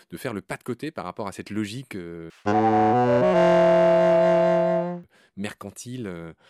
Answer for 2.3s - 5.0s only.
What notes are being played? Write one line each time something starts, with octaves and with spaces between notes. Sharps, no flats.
G#2
A2 F#5
G5
F#5
B2
D5
F#3 D#5
F3 E5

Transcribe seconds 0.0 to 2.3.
faire le pas de côté par rapport à cette logique